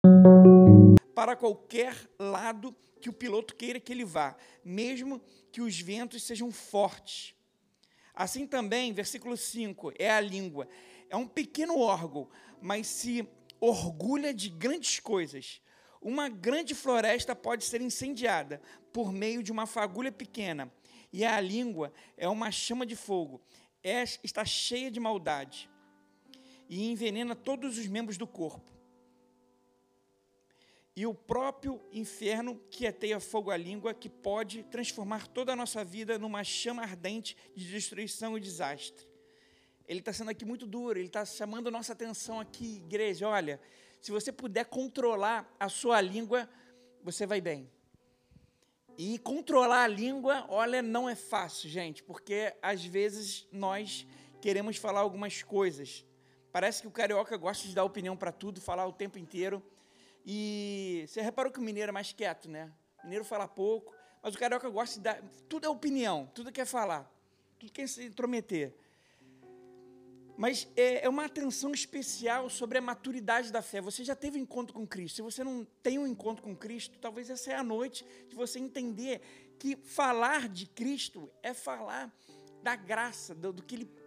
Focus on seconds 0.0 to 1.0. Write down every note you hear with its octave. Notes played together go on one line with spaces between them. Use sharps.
F#3
F#3
F#4
G#2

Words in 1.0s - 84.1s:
para qualquer lado que o piloto queira que ele vá, mesmo que os ventos sejam fortes. Assim também, versículo 5, é a língua. É um pequeno órgão, mas se orgulha de grandes coisas. Uma grande floresta pode ser incendiada por meio de uma fagulha pequena, e a língua é uma chama de fogo. É, está cheia de maldade e envenena todos os membros do corpo. E o próprio inferno que ateia fogo à língua, que pode transformar toda a nossa vida numa chama ardente de destruição e desastre. Ele está sendo aqui muito duro, ele está chamando a nossa atenção aqui, igreja. Olha, se você puder controlar a sua língua, você vai bem. E controlar a língua, olha, não é fácil, gente, porque às vezes nós queremos falar algumas coisas. Parece que o carioca gosta de dar opinião para tudo, falar o tempo inteiro. E você reparou que o mineiro é mais quieto, né? O mineiro fala pouco, mas o carioca gosta de dar. Tudo é opinião, tudo quer falar, tudo quer se intrometer. Mas é, é uma atenção especial sobre a maturidade da fé. Você já teve um encontro com Cristo. Se você não tem um encontro com Cristo, talvez essa é a noite de você entender que falar de Cristo é falar da graça, do, do que Ele